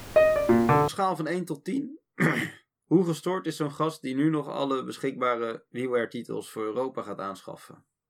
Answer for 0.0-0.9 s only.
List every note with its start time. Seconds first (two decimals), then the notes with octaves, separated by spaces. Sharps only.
0.16 D#5
0.36 D5
0.49 A#2
0.69 D3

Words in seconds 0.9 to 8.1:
schaal van 1 tot 10, hoe gestoord is zo'n gast die nu nog alle beschikbare WiiWare-titels voor Europa gaat aanschaffen?